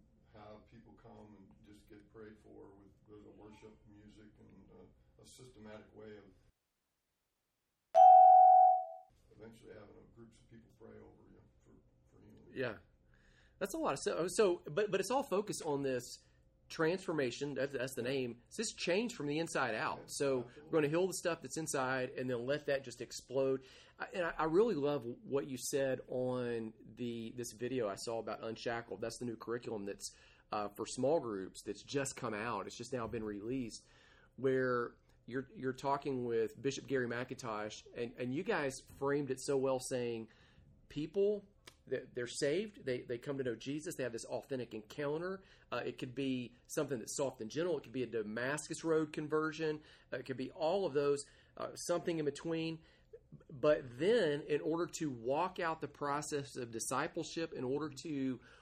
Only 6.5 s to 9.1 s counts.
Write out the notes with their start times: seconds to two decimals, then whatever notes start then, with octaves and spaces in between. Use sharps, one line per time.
7.95 E5 F#5 G5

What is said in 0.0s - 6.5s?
have people come and just get prayed for with, a worship music and a systematic way of